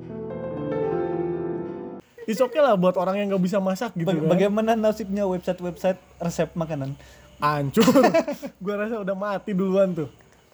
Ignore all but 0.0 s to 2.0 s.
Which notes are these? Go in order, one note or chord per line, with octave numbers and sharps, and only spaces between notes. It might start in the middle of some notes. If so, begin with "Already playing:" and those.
Already playing: E2 B2
A3
E2 C5
C5
D3
C5
E2 A4
G4
F3 F4
E2 F4
C3
G2
B3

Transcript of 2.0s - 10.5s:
It's okay lah buat orang yang nggak bisa masak gitu Baga- kan. Bagaimana nasibnya website-website resep makanan? hancur. Gue rasa udah mati duluan tuh.